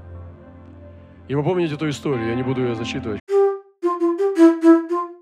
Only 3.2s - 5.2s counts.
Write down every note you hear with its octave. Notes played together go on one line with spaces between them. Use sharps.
G4
F4
F4
G4
E4
E4
F4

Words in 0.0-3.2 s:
И вы помните эту историю, я не буду ее зачитывать,